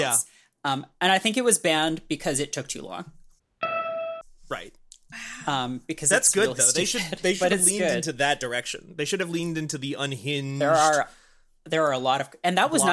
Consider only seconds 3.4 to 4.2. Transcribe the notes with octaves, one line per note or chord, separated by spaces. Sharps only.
E5